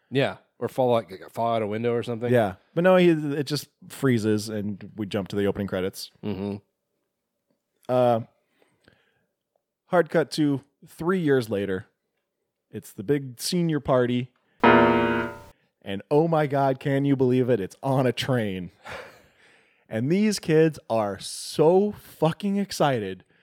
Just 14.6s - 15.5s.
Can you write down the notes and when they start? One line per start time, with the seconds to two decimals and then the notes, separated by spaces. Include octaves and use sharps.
14.64 E2 A#2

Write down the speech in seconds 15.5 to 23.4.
and oh my god, can you believe it? It's on a train, and these kids are so fucking excited